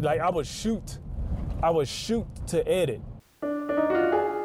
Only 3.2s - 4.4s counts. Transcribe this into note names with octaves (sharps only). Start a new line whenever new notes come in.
D4
D4
D#4
F#4
F4
G#4